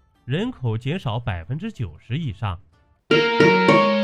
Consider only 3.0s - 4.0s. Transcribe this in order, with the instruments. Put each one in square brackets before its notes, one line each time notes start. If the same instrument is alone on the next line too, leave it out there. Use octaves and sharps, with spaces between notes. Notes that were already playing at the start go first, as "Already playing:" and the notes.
[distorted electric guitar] A#3 [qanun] A#4
[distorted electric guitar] F#3 [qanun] A#4
[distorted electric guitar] G#3 [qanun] C#5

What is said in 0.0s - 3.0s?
人口减少百分之九十以上，